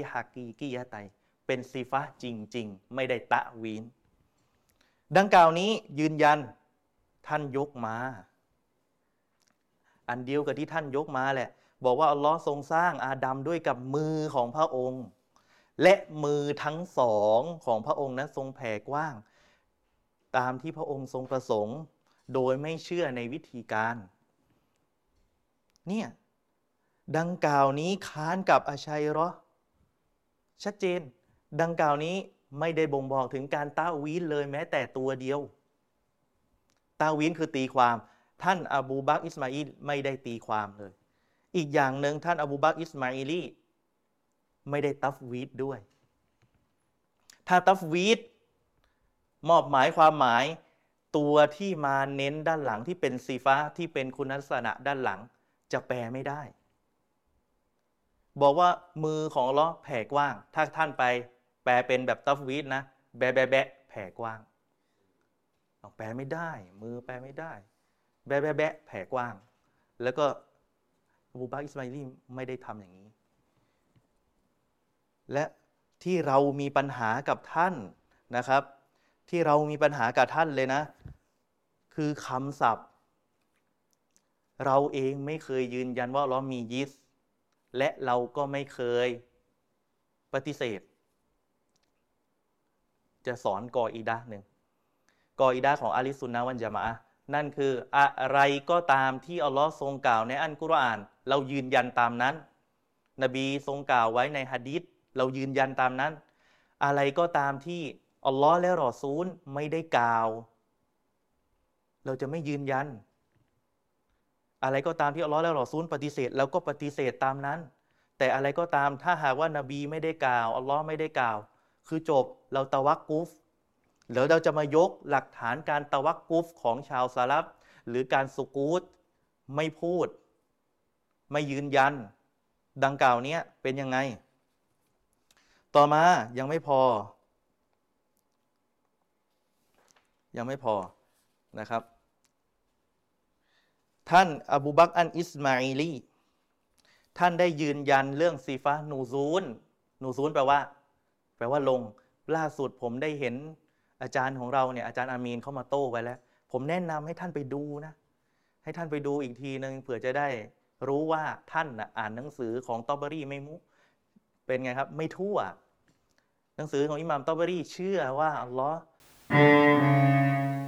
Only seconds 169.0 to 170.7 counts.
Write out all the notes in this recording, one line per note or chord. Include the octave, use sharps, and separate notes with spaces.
D3
C#3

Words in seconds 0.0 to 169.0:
ฮักีกิยะไตเป็นซีฟาจริง ๆ ไม่ได้ตะวีนดังกล่าวนี้ยืนยันท่านยกมาอันเดียวกับที่ท่านยกมาแหละบอกว่าอัลลอฮ์ทรงสร้างอาดัมด้วยกับมือของพระองค์และมือทั้งสองของพระองค์นั้นทรงแผ่กว้างตามที่พระองค์ทรงประสงค์โดยไม่เชื่อในวิธีการเนี่ยดังกล่าวนี้ค้านกับอาชัยรอชัดเจนดังกล่าวนี้ ไม่ได้บ่งบอกถึงการ تأويل เลยแม้แต่ตัวเดียว تأويل คือตีความ ท่านอบูบักอิสมาอิลไม่ได้ตีความเลยอีกอย่างหนึ่งท่านอบูบักอิสมาอิลี ไม่ได้ تفويض ด้วย ถ้าตัฟวีดมอบหมายความหมายตัวที่มาเน้นด้านหลังที่เป็นซีฟ้าที่เป็นคุณลักษณะด้านหลังจะแปลไม่ได้บอกว่ามือของล้อแผ่กว้าง ถ้าท่านไปแปลเป็นแบบตัฟวีดนะแบะแบะแบะแผ่กว้างแปลไม่ได้ มือแปลไม่ได้แบะแบะแบะแผ่กว้างแล้วก็บูบาอิสมาอิลีไม่ได้ทำอย่างนี้และที่เรามีปัญหากับท่านนะครับที่เรามีปัญหากับท่านเลยนะคือคำศัพท์เราเองไม่เคยยืนยันว่าเรามียิสและเราก็ไม่เคยปฏิเสธจะสอนกออีดาหนึ่งกออีดาของอาลิสุนนะวันจามะนั่นคืออะไรก็ตามที่อัลลอฮ์ทรงกล่าวในอันกุรอานเรายืนยันตามนั้นนบีทรงกล่าวไว้ในฮะดิษเรายืนยันตามนั้นอะไรก็ตามที่อัลลอฮ์และรอซูลไม่ได้กล่าวเราจะไม่ยืนยันอะไรก็ตามที่อัลลอฮ์และรอซูลปฏิเสธเราก็ปฏิเสธตามนั้นแต่อะไรก็ตามถ้าหากว่านบีไม่ได้กล่าวอัลลอฮ์ไม่ได้กล่าวคือจบเราตะวักกุฟหรือเราจะมายกหลักฐานการตะวักกุฟของชาวซาลับหรือการสุกูตไม่พูดไม่ยืนยันดังกล่าวเนี้ยเป็นยังไงต่อมายังไม่พอยังไม่พอนะครับท่านอบูบักอันอิสมาอิลีท่านได้ยืนยันเรื่องซีฟะนูซูนนูซูนแปลว่าแปลว่าลงล่าสุดผมได้เห็นอาจารย์ของเราเนี่ยอาจารย์อามีนเข้ามาโต้ไว้แล้วผมแนะนำให้ท่านไปดูนะให้ท่านไปดูอีกทีหนึ่งเผื่อจะได้รู้ว่าท่านอ่านหนังสือของตอเบอรี่ไม่มุเป็นไงครับ ไม่ทั่วหนังสือของอิหม่ามตอเบอรี่เชื่อว่าอัลลอฮ์